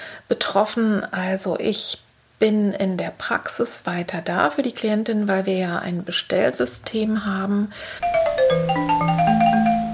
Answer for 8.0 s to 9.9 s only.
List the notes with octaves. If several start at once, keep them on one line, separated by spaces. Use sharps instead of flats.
F5
E5
D5
C5
E3 B4
G5
D4
A5
E3
G5
F5
A3 G5
F5
G5
A3
F5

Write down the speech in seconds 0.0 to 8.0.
betroffen. Also ich bin in der Praxis weiter da für die Klientin, weil wir ja ein Bestellsystem haben